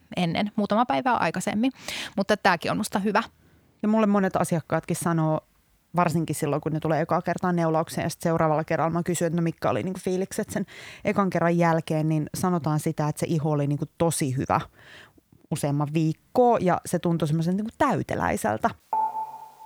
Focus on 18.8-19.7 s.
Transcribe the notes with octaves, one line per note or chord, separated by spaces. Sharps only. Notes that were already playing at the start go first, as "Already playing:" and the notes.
A5